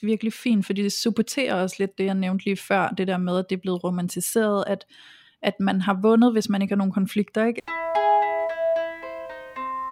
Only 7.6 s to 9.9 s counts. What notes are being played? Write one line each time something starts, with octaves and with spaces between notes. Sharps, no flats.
E4
G#4
E4
E4
E4
C5
D#4
C4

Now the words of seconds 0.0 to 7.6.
virkelig fint, fordi det supporterer også lidt det, jeg nævnte lige før, det der med, at det er blevet romantiseret, at, at man har vundet, hvis man ikke har nogen konflikter, ikke?